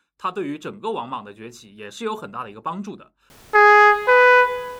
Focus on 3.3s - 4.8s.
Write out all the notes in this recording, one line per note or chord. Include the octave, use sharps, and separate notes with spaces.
G#4
B4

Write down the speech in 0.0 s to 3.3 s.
他对于整个王莽的崛起也是有很大的一个帮助的。